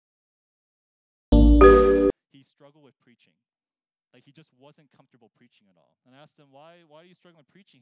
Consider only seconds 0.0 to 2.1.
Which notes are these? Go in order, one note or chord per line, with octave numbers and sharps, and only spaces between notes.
A1 A#3 D4
G3 G4 B4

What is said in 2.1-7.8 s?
he struggled with preaching. Like he just wasn't comfortable preaching at all. And I asked him, why, why are you struggling preaching?